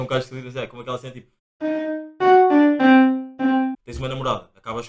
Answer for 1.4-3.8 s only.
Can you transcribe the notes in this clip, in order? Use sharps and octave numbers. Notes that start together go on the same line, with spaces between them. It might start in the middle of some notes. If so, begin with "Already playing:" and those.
D#4
F#4
D4
C4
C4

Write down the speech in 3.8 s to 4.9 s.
Tens uma namorada, acabas